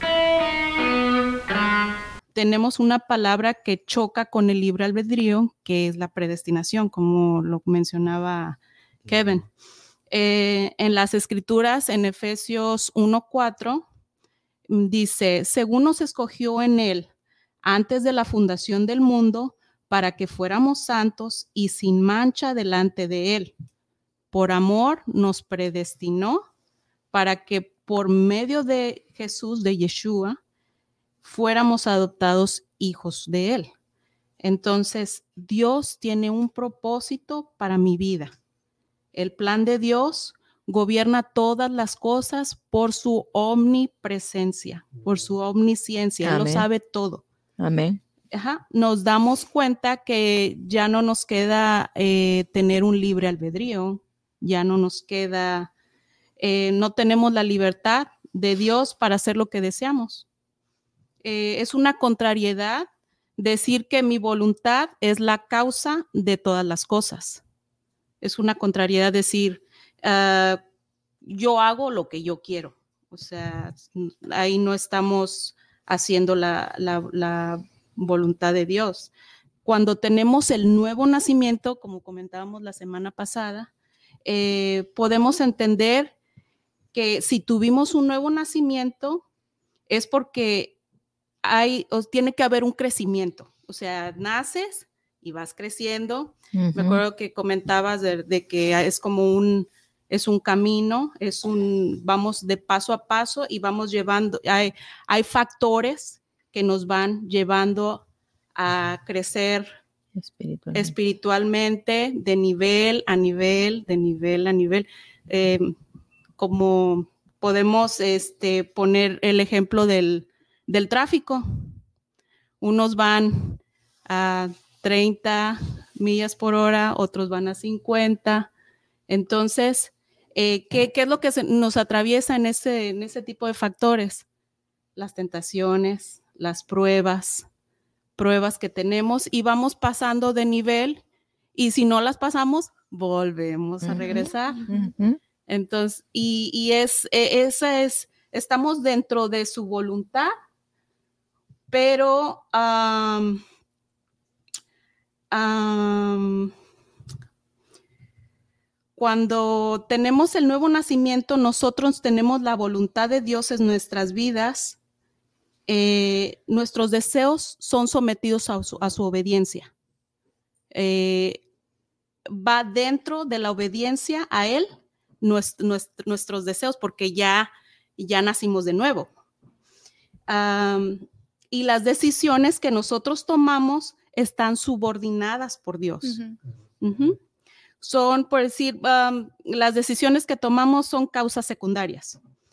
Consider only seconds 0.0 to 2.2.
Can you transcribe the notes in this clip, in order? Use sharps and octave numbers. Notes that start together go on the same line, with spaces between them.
E4
D#4
B3
G3
G#3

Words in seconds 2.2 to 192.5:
tenemos una palabra que choca con el libre albedrío, que es la predestinación, como lo mencionaba Kevin. Eh, en las escrituras, en Efesios 1.4, dice, según nos escogió en él antes de la fundación del mundo, para que fuéramos santos y sin mancha delante de él. Por amor nos predestinó para que por medio de Jesús, de Yeshua, fuéramos adoptados hijos de Él. Entonces, Dios tiene un propósito para mi vida. El plan de Dios gobierna todas las cosas por su omnipresencia, por su omnisciencia. Él lo sabe todo. Amén. Ajá. Nos damos cuenta que ya no nos queda eh, tener un libre albedrío, ya no nos queda, eh, no tenemos la libertad de Dios para hacer lo que deseamos. Eh, es una contrariedad decir que mi voluntad es la causa de todas las cosas. Es una contrariedad decir, uh, yo hago lo que yo quiero. O sea, ahí no estamos haciendo la, la, la voluntad de Dios. Cuando tenemos el nuevo nacimiento, como comentábamos la semana pasada, eh, podemos entender que si tuvimos un nuevo nacimiento es porque hay, tiene que haber un crecimiento. O sea, naces y vas creciendo. Me acuerdo que comentabas de, que es como un, es un camino, es un, vamos de paso a paso y vamos llevando, hay, hay factores que nos van llevando a crecer espiritualmente, espiritualmente de nivel a nivel, de nivel a nivel. Em, como podemos este, poner el ejemplo del, del tráfico. Unos van a 30 millas por hora, otros van a 50. Entonces, eh, ¿qué, es lo que nos atraviesa en ese, en ese tipo de factores? Las tentaciones, las pruebas, pruebas que tenemos y vamos pasando de nivel y si no las pasamos, volvemos a regresar. Entonces, y, y es, e, esa es, estamos dentro de su voluntad pero cuando tenemos el nuevo nacimiento, nosotros tenemos la voluntad de Dios en nuestras vidas. Eh, nuestros deseos son sometidos a su, obediencia. Eh, va dentro de la obediencia a Él nuestros deseos porque ya, ya nacimos de nuevo. Y las decisiones que nosotros tomamos están subordinadas por Dios. Son, por decir, las decisiones que tomamos son causas secundarias.